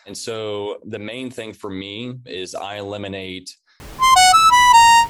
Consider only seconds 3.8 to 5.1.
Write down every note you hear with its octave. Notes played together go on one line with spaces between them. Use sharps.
C6
F#5
E6
B5
A#5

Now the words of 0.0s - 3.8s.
And so the main thing for me is I eliminate